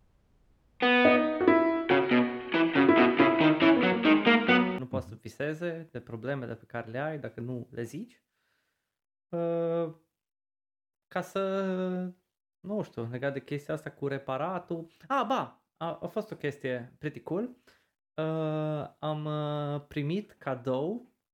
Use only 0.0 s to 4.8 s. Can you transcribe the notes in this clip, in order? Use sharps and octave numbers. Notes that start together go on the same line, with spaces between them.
B3
D#4
F#4
E4
C#3 F#4
B2
E3
C#3 F#4
E4
B2 F#4
C#3 E4
D#3
E3 C#4
B3
F#3
A#3
D#3 G#3
A#3
F#3 B3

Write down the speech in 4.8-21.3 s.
nu poate să mhm. viseze de problemele pe care le ai dacă nu le zici. Uh, ca să, nu știu, legat de chestia asta cu reparatul. Ah, ba, a, a fost o chestie pretty cool. Uh, am uh, primit cadou